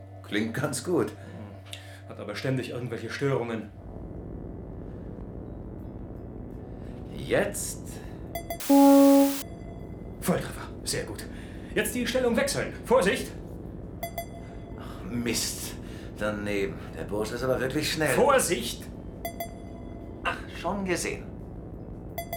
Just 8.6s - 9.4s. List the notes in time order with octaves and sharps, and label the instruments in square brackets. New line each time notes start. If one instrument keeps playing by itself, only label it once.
[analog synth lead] C#4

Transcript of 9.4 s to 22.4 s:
Volltreffer. Sehr gut. Jetzt die Stellung wechseln. Vorsicht! Mist. Daneben. Der Bursche ist aber wirklich schnell. Vorsicht! Ach, schon gesehen.